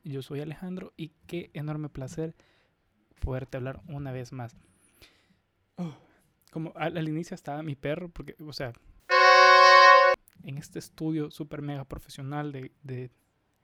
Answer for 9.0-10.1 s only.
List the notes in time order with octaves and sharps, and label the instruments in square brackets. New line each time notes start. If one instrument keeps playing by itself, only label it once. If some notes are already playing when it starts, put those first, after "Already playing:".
[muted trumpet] F#4 [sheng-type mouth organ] C5 C#5